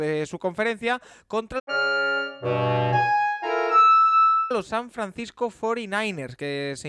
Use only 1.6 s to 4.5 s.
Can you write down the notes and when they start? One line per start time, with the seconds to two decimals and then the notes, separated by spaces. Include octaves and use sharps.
1.68 C#3 C#4 D5 F6
2.43 G2 B2
2.92 G#5
3.42 E4 F4 A4 A#4 G#5 A#5
3.70 E6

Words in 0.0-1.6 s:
de su conferencia, contra